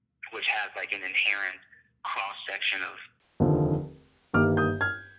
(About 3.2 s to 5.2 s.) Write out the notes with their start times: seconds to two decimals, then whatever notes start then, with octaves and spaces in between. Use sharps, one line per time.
3.40 F1 D#2 D3 F3
4.33 G1 G2 D#3 G3 A#3 D6 F6
4.57 D#6 G6
4.81 F6 G#6